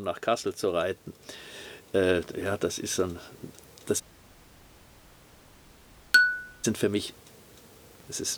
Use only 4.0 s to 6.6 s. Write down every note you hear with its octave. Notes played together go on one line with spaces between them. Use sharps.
F#6